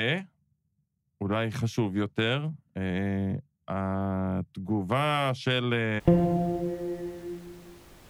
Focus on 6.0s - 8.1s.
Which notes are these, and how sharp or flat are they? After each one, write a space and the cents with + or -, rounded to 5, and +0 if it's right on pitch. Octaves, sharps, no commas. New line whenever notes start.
F3 -10